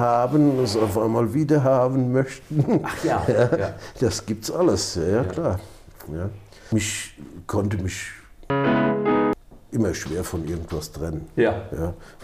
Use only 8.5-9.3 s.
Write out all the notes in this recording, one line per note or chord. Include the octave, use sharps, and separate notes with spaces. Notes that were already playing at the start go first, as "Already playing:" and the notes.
Already playing: C#3
G#3 B3 E4 B4
G#3
B3 D#4 G#4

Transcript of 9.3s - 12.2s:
immer schwer von irgendwas trennen. Ja. Ja.